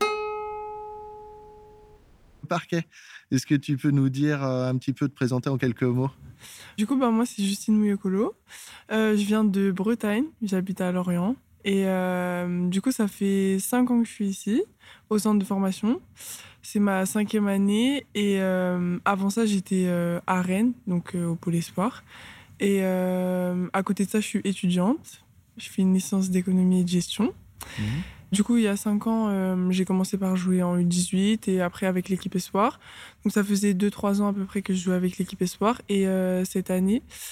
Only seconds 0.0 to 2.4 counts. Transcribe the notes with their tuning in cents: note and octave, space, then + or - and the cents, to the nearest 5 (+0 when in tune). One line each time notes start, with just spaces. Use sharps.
G#4 +35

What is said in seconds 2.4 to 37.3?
parquet. Est-ce que tu peux nous dire euh, un petit peu, te présenter en quelques mots? Du coup, bah, moi, c'est Justine Mouyokolo. Euh, je viens de Bretagne, j'habite à Lorient. Et du coup, ça fait cinq ans que je suis ici, au centre de formation. C'est ma cinquième année. Et avant ça, j'étais à Rennes, donc au Pôle Espoir. Et à côté de ça, je suis étudiante. Je fais une licence d'économie et de gestion. Mmh. Du coup, il y a cinq ans, euh, j'ai commencé par jouer en U18 et après avec l'équipe Espoir. Donc ça faisait 2-3 ans à peu près que je jouais avec l'équipe Espoir. Et euh, cette année,